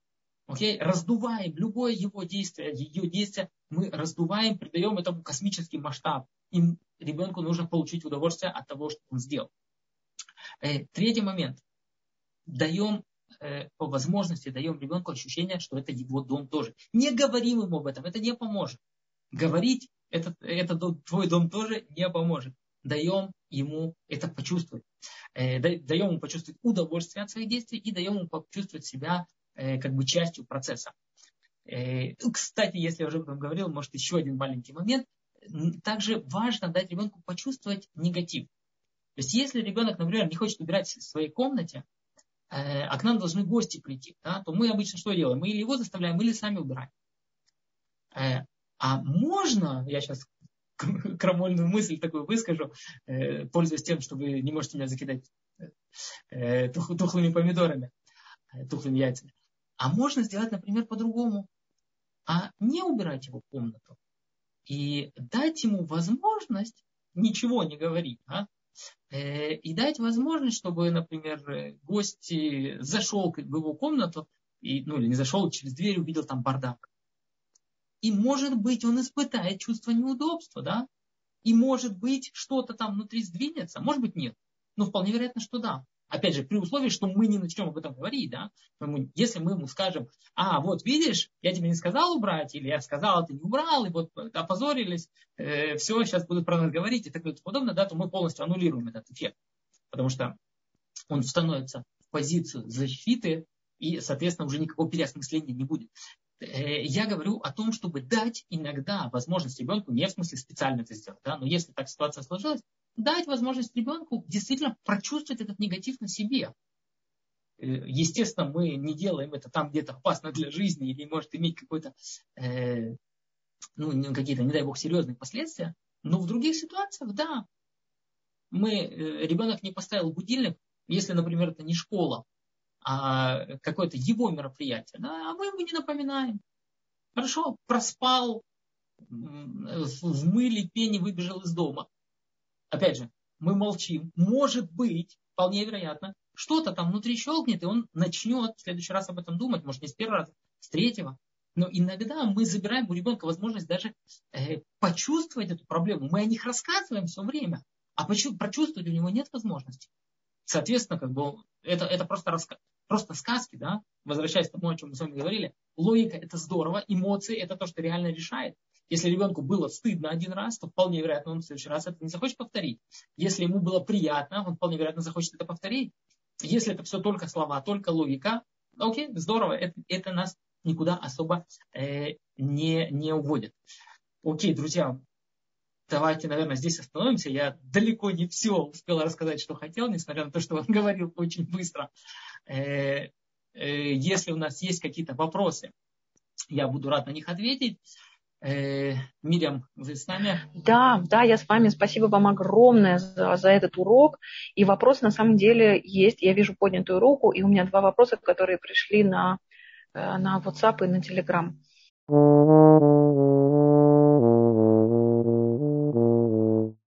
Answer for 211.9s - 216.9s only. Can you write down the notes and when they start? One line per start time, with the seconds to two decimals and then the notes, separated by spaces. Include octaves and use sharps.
212.11 D3
212.45 D#3
212.80 D3
213.15 C#3
213.50 D3
214.20 A#2
214.54 A2
214.89 A#2
215.24 A#2
215.58 D3
215.93 A#2
216.29 A2